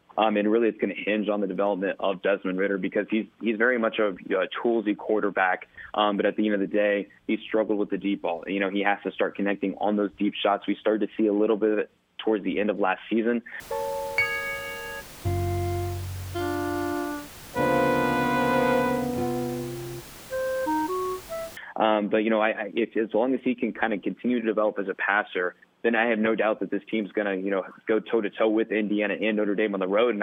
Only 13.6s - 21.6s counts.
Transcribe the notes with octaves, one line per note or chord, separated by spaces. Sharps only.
A#4 C#5 A5
D#6 G#6 C#7 F7
F#1 F4
D4 F4
D2 C#3 F3 A#3 B3 D4 B4 C5
C3 F4 F#5
C5
D#4
F#4
E5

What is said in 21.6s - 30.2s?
Um, but you know, I, I, if, as long as he can kind of continue to develop as a passer, then I have no doubt that this team's going to, you know, go toe to toe with Indiana and Notre Dame on the road, and